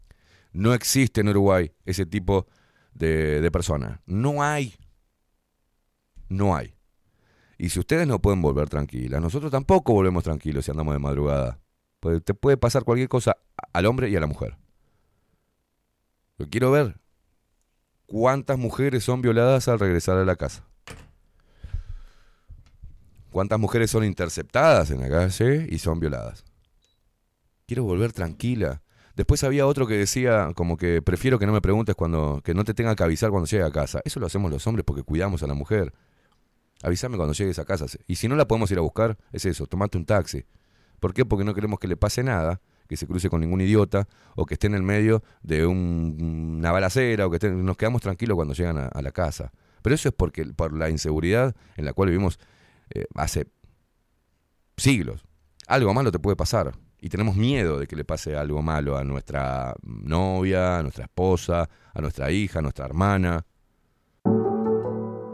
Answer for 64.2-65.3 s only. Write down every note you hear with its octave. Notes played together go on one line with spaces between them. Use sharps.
A2 F#3 A4
G4
A4
B4